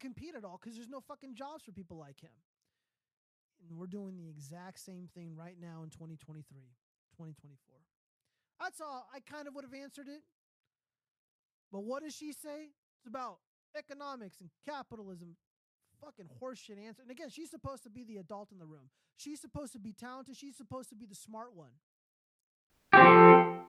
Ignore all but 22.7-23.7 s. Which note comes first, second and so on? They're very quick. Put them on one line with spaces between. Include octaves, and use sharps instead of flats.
G4 C4 F3 A4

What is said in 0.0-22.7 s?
compete at all because there's no fucking jobs for people like him. And we're doing the exact same thing right now in 2023, 2024. That's all. I kind of would have answered it. But what does she say? It's about economics and capitalism. Fucking horseshit answer. And again, she's supposed to be the adult in the room. She's supposed to be talented. She's supposed to be the smart one.